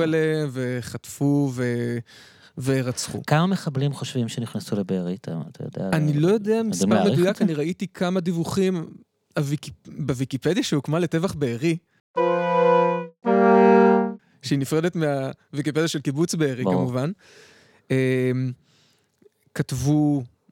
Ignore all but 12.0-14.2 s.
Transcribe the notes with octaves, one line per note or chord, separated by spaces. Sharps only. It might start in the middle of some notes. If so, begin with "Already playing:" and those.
F3 B4 C5
G3 A#3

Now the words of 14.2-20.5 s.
שהיא נפרדת מהוויקיפדיה של קיבוץ בארי. כמובן. אמ, כתבו